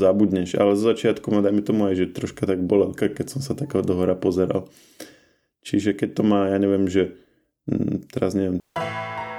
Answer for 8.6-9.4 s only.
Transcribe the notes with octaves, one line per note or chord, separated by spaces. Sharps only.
A2 E3 B5
A#5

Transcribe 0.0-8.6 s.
zabudneš, ale z začiatku ma dajme tomu aj, že troška tak bolelka, keď som sa takého dohora pozeral. Čiže keď to má, ja neviem, že hm, teraz neviem,